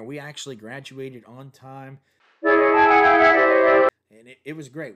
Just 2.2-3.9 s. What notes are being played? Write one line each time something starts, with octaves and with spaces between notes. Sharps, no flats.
E4 G#4 C#5 D5
C#5 D#5
G5 A5
F#5 G#5
F5 G5
E5 F#5
E4 G4 C5 D5 E5
C#5 D#5
D5 E5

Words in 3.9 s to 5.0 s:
and it, it was great.